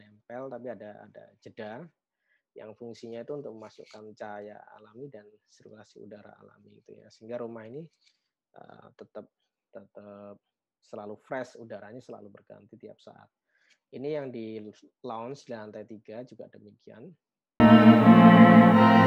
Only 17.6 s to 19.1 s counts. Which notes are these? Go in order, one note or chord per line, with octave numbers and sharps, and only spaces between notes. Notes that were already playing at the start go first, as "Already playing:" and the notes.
Already playing: A#2 A3 D#4
A#2 F3 A3 C#4
A2 F3 A3 C4 A#4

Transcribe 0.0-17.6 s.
nempel tapi ada ada jeda yang fungsinya itu untuk memasukkan cahaya alami dan sirkulasi udara alami itu ya. Sehingga rumah ini uh, tetap tetap selalu fresh udaranya selalu berganti tiap saat. Ini yang di lounge di lantai tiga juga demikian.